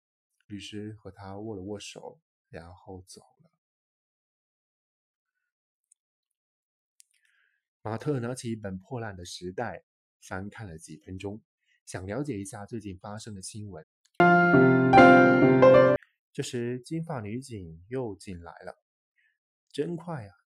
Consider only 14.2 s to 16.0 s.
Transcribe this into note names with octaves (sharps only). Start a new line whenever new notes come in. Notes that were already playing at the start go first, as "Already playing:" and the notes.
Already playing: F3 F4 F5
C3
G5
C4 F4 F5
C3
C5
D5